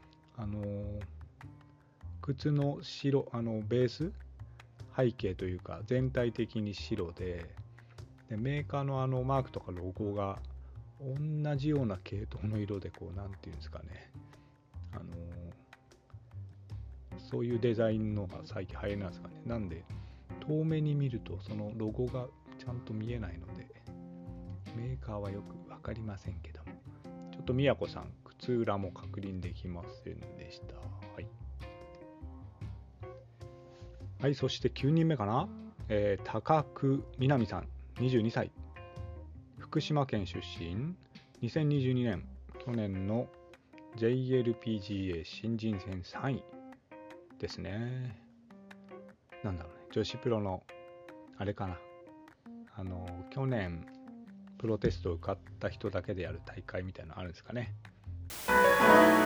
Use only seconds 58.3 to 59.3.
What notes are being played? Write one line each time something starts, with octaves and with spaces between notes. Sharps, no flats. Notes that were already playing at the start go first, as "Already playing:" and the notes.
B1 B4
C#5
B2 F#3 A3 B4
D#4
E4